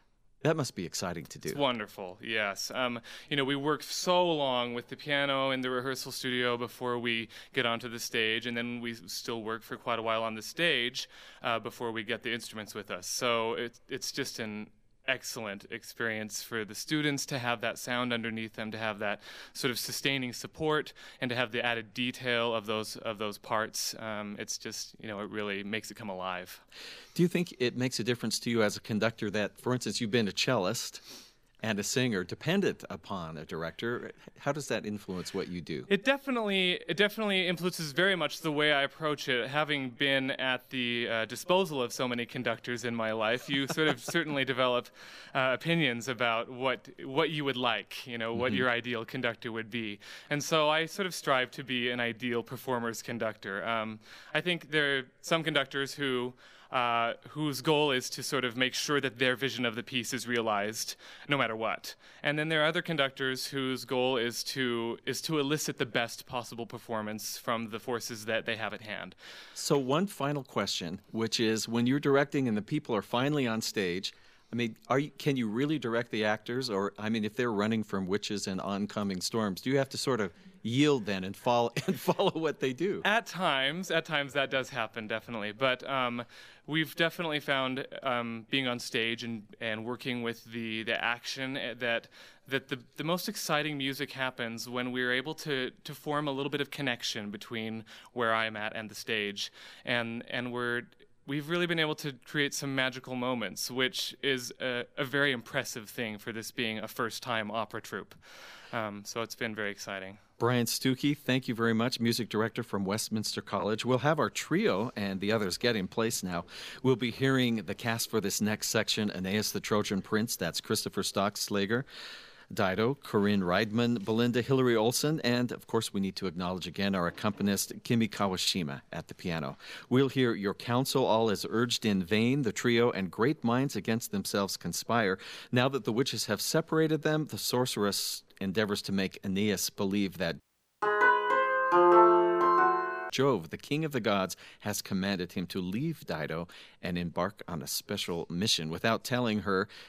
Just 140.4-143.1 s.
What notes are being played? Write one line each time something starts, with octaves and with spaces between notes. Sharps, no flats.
G#3
B4
C5
F3
A3
C6
F#4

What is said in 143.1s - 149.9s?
Jove, the king of the gods, has commanded him to leave Dido and embark on a special mission without telling her,